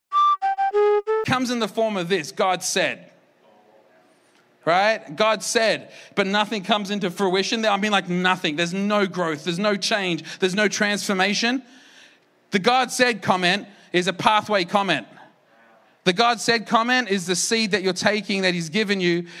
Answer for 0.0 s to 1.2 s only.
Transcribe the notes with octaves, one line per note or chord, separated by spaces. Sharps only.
D6
G5
G5
G#4
A4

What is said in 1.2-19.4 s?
comes in the form of this God said. Right? God said, but nothing comes into fruition. I mean, like nothing. There's no growth, there's no change, there's no transformation. The God said comment is a pathway comment. The God said comment is the seed that you're taking that He's given you